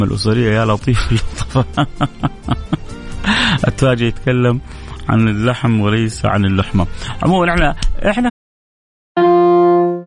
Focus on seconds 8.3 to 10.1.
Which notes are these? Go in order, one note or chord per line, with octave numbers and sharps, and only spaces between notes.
F3 F4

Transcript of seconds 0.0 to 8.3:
الأسرية. يا لطيف اللطفة أتفاجئ يتكلم عن اللحم وليس عن اللحمة. عموما إحنا إحنا